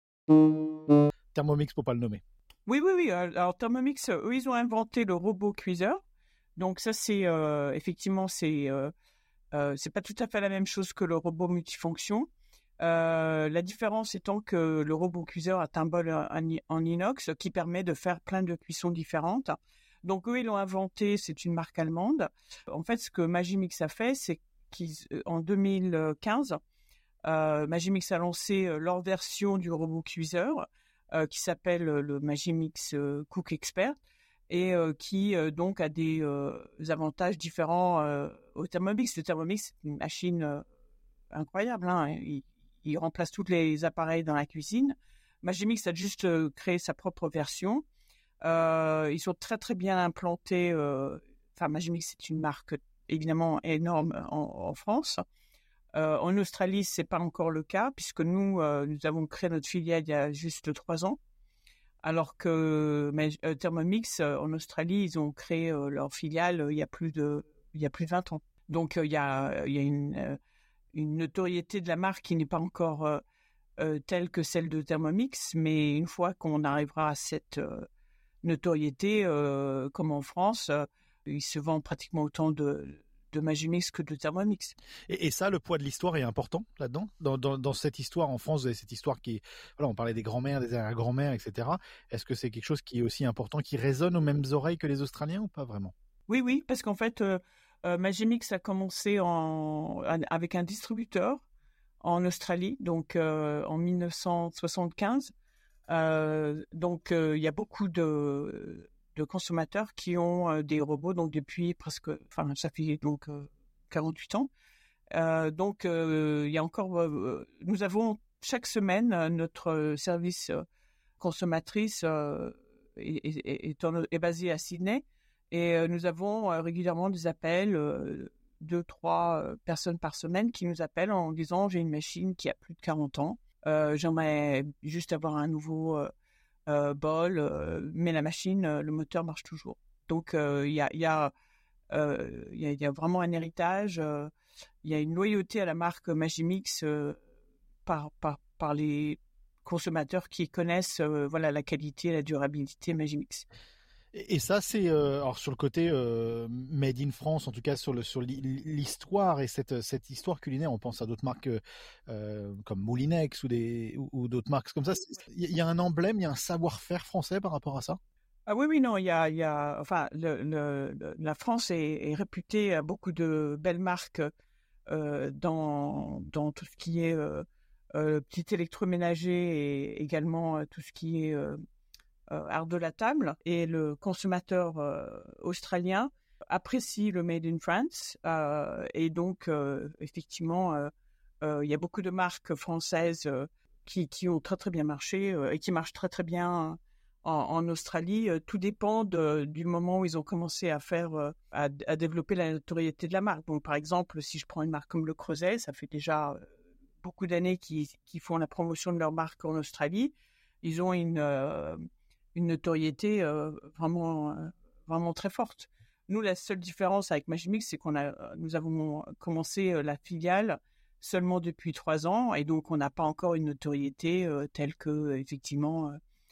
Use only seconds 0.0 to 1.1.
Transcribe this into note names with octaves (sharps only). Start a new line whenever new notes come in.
D#3
D3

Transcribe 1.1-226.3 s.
Thermomix pour pas le nommer. Oui, oui, oui. Alors Thermomix, eux, ils ont inventé le robot cuiseur. Donc ça, c'est euh, effectivement, c'est euh, euh, c'est pas tout à fait la même chose que le robot multifonction. Euh, la différence étant que le robot cuiseur a un bol en, inox qui permet de faire plein de cuissons différentes. Donc eux, ils l'ont inventé, c'est une marque allemande. En fait, ce que Magimix a fait, c'est qui en 2015, Magimix a lancé leur version du robot cuiseur qui s'appelle le Magimix Cook Expert et qui donc a des avantages différents au Thermomix. Le Thermomix, c'est une machine incroyable. Hein. Il, il, remplace tous les appareils dans la cuisine. Magimix a juste créé sa propre version. Euh, ils sont très très bien implantés. Euh, enfin, Magimix c'est une marque évidemment énorme en, en France. Euh, en Australie, c'est pas encore le cas puisque nous euh, nous avons créé notre filiale il y a juste trois ans, alors que euh, Thermomix en Australie ils ont créé leur filiale il y a plus de il y a plus de 20 ans. Donc il y a il y a une une notoriété de la marque qui n'est pas encore telle que celle de Thermomix, mais une fois qu'on arrivera à cette notoriété, euh, comme en France, euh, il se vend pratiquement autant de, de Magimix que de Thermomix. Et, et ça, le poids de l'histoire est important là-dedans? Dans, dans, dans, cette histoire en France, cette histoire qui, voilà, on parlait des grands-mères, des arrière-grands-mères, etc. Est-ce que c'est quelque chose qui est aussi important, qui résonne aux mêmes oreilles que les Australiens ou pas vraiment? Oui, oui, parce qu'en fait, euh, euh, Magimix a commencé en, avec un distributeur en Australie, donc euh, en 1975. Euh, donc il y a beaucoup de, de consommateurs qui ont euh, des robots donc depuis presque, enfin ça fait donc 48 ans. donc il y a encore, nous avons chaque semaine notre service consommatrice est, est, basé à Sydney et nous avons régulièrement des appels deux, trois personnes par semaine qui nous appellent en disant j'ai une machine qui a plus de 40 ans euh, j'aimerais juste avoir un nouveau euh, euh, bol, mais la machine, le moteur marche toujours. Donc il y a, y, a, y, y a vraiment un héritage, il y a une loyauté à la marque Magimix par, par, par les consommateurs qui connaissent voilà la qualité la durabilité Magimix. Et, ça, c'est euh, alors sur le côté euh, made in France, en tout cas sur le sur l'histoire et cette cette histoire culinaire. On pense à d'autres marques euh, comme Moulinex ou des ou, d'autres marques comme ça. Il y a un emblème, il y a un savoir-faire français par rapport à ça? Ah oui, oui, non, il y a, il y a, enfin, le, le, la France est, est, réputée à beaucoup de belles marques euh, dans dans tout ce qui est euh, euh, petit électroménager et également tout ce qui est euh, art de la table et le consommateur euh, australien apprécie le made in France euh, et donc effectivement il y a beaucoup de marques françaises qui, qui ont très très bien marché et qui marchent très très bien en, en Australie. tout dépend de, du moment où ils ont commencé à faire, à, à, développer la notoriété de la marque. Donc, par exemple, si je prends une marque comme le Creuset, ça fait déjà beaucoup d'années qu'ils font la promotion de leur marque en Australie. Ils ont une, une notoriété euh, vraiment euh, vraiment très forte. Nous, la seule différence avec Magimix, c'est qu'on a nous avons commencé euh, la filiale seulement depuis trois ans et donc on n'a pas encore une notoriété telle que effectivement